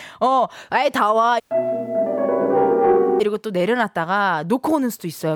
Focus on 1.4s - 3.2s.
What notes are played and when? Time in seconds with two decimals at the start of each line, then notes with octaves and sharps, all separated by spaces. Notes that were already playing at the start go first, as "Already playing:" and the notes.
1.51 B2 E5
1.72 A#3
1.95 G3 E5
2.06 D5
2.17 G3 C#5
2.29 B4
2.40 C#3 B4
2.50 G4
2.55 A#4
2.62 A#3
2.70 G4
2.81 G4
2.84 G3 F#4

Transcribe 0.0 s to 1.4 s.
어, 아예 다 와.